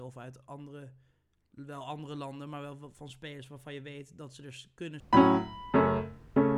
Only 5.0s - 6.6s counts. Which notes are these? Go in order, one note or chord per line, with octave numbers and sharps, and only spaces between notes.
A2 F#3 C#4 B5
F#2 C#3 A3 C#4
C#3 A3 C#4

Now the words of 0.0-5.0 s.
Of uit andere, wel andere landen, maar wel van spelers waarvan je weet dat ze er s- kunnen